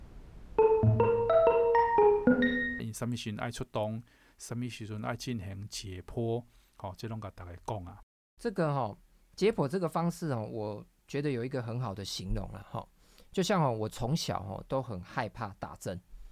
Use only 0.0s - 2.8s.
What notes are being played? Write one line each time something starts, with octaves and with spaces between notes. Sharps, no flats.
A4
A2
A#4
E5
A#4
A#5
G#4
B3
A#6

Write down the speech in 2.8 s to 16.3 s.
因什么时阵爱出动，什么时阵爱进行解剖，吼，这拢甲大家讲啊。这个吼。解剖这个方式哦，我觉得有一个很好的形容了哈，就像哦，我从小哦都很害怕打针